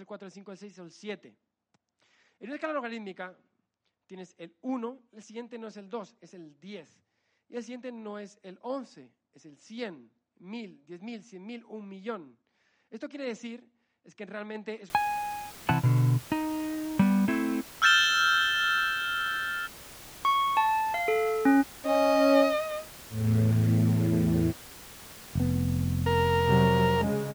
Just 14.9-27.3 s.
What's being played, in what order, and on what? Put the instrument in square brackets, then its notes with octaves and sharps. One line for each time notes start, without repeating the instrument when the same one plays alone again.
[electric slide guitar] G#5
C3 E3 E4 F#5 A5
B2 D3
D#4
G3 B3
A3 C4 E4
[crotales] E6 F6 G6 A6 E7 G7
[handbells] C#6
A5
F5
A4
C#4
[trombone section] C#4 [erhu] D#5
[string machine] E2 A2
[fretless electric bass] F1 B3
[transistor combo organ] A#4
[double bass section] C3 F#3
C#3 G#3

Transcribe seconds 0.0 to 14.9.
el 4, el 5, el 6, el 7. En una escala logarítmica tienes el 1, el siguiente no es el 2, es el 10. Y el siguiente no es el 11, es el 100, 1000, 10.000, 100.000, un millón. Esto quiere decir es que realmente es